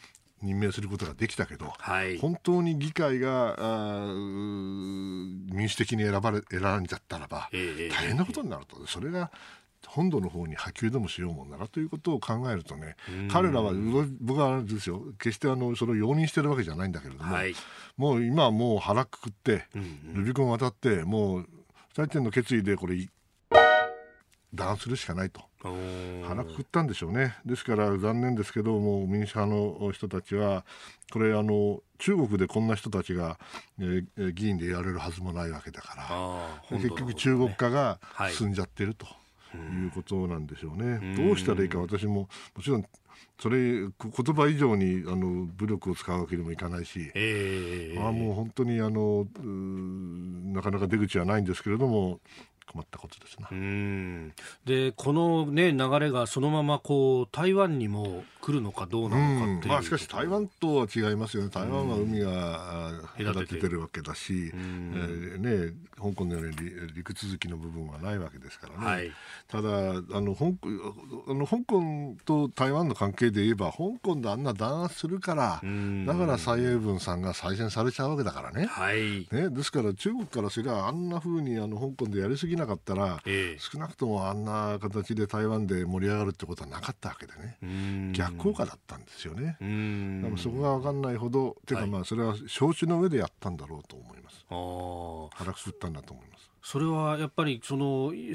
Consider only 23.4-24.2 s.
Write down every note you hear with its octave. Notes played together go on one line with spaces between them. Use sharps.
A#4 D#5 F#5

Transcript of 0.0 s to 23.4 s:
任命することができたけど、はい、本当に議会が民主的に選ばれ選んじゃったらば、大変なことになると、それが本土の方に波及でもしようもんならということを考えるとね、彼らは、僕はあれですよ、決してあのそれを容認してるわけじゃないんだけれども、はい、もう今はもう腹くくって、ルビコン渡って、もう、二人の決意でこれ、